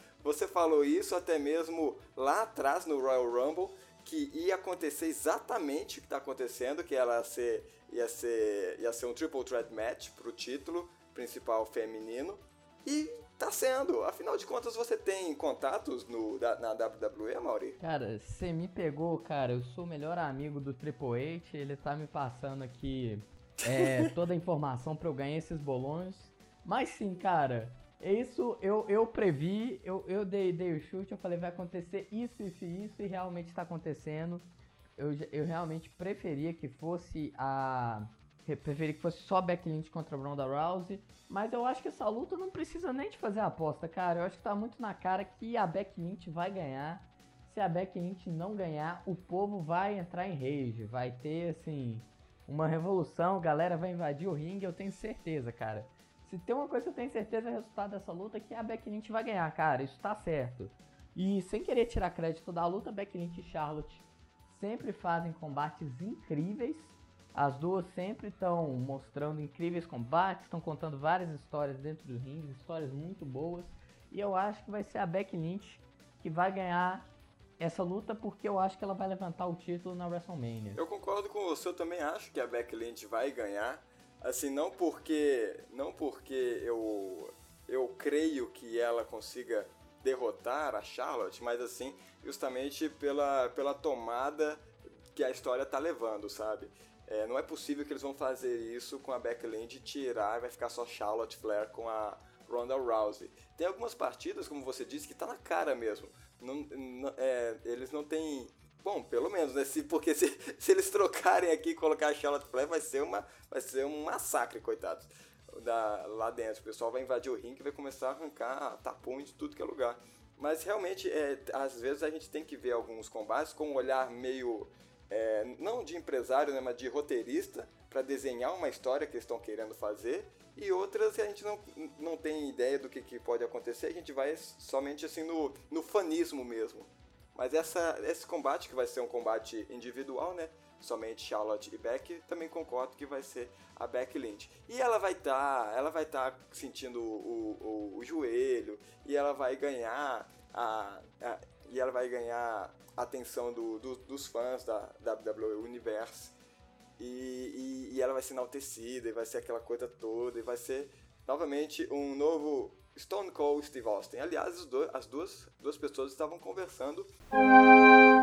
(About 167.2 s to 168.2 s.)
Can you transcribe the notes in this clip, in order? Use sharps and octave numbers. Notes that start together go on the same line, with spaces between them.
G#3 C4 C5 G5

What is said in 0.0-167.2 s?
Você falou isso até mesmo lá atrás no Royal Rumble, que ia acontecer exatamente o que está acontecendo, que ela ia ser, ia ser, ia ser um triple threat match para o título principal feminino. E tá sendo. Afinal de contas, você tem contatos no, da, na WWE, Mauri? Cara, você me pegou, cara. Eu sou o melhor amigo do Triple H. Ele tá me passando aqui é, toda a informação para eu ganhar esses bolões. Mas sim, cara. Isso eu, eu previ, eu, eu dei, dei o chute, eu falei vai acontecer isso, isso e isso, e realmente está acontecendo. Eu, eu realmente preferia que fosse a preferi que fosse só Becky Lynch contra Ronda Rousey. Mas eu acho que essa luta não precisa nem de fazer aposta, cara. Eu acho que tá muito na cara que a Becky Lynch vai ganhar. se a Becky Lynch não ganhar, o povo vai entrar em rage, vai ter assim uma revolução, a galera vai invadir o ringue, eu tenho certeza, cara. Se tem uma coisa que eu tenho certeza é o resultado dessa luta, que a Becky Lynch vai ganhar, cara, isso tá certo. E sem querer tirar crédito da luta, Becky Lynch e Charlotte sempre fazem combates incríveis. As duas sempre estão mostrando incríveis combates, estão contando várias histórias dentro do ringue, histórias muito boas. E eu acho que vai ser a Becky Lynch que vai ganhar essa luta porque eu acho que ela vai levantar o título na WrestleMania. Eu concordo com você, eu também acho que a Becky Lynch vai ganhar. Assim, não porque não porque eu eu creio que ela consiga derrotar a Charlotte, mas assim, justamente pela pela tomada que a história tá levando, sabe? É, não é possível que eles vão fazer isso com a Becky Lynch tirar e vai ficar só Charlotte Flair com a Ronda Rousey. Tem algumas partidas, como você disse, que tá na cara mesmo. Não, não, é, eles não têm. Bom, pelo menos, né? Se, porque se, se eles trocarem aqui e colocar a Charlotte Flair, vai ser, uma, vai ser um massacre, coitados. Da, lá dentro. O pessoal vai invadir o ringue e vai começar a arrancar tapume de tudo que é lugar. Mas realmente, é, às vezes a gente tem que ver alguns combates com um olhar meio. É, não de empresário, né, mas de roteirista, para desenhar uma história que eles estão querendo fazer e outras que a gente não, não tem ideia do que, que pode acontecer, a gente vai somente assim no, no fanismo mesmo. Mas essa, esse combate, que vai ser um combate individual, né? Somente Charlotte e Beck, também concordo que vai ser a Beck Lynch. E ela vai estar, tá, ela vai estar tá sentindo o, o, o, joelho e ela vai ganhar a, a e ela vai ganhar atenção do, do, dos fãs da WWE Universe e, e, e, ela vai ser enaltecida, e vai ser aquela coisa toda, e vai ser novamente um novo Stone Cold Steve Austin. Aliás, dois, as duas, duas pessoas estavam conversando